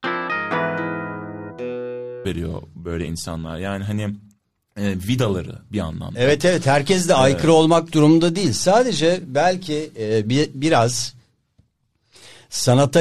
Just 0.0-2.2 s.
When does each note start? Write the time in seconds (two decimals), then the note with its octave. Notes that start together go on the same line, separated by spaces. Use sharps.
0.04 F3 C4 D4 E4 A#4 C6
0.30 G#2 A#4 D#5 G#5
0.51 E2 E3 B4 C#5
0.77 E4
1.59 B2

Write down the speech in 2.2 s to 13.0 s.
veriyor böyle insanlar. Yani hani e, vidaları bir anlamda. Evet evet herkes de aykırı olmak durumunda değil. Sadece belki e, bir, biraz sanata